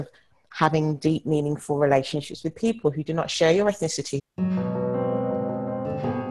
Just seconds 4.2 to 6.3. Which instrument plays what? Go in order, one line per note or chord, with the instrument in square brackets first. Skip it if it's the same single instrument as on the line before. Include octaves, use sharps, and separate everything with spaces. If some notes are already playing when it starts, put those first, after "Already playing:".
[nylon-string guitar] F#3 [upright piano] G#3
[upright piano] B2
B2
C4
G#3
B2
B2
C4
[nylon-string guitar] D3 [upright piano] C4
[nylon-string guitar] B2 [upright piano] G#4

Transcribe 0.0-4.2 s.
of having deep, meaningful relationships with people who do not share your ethnicity,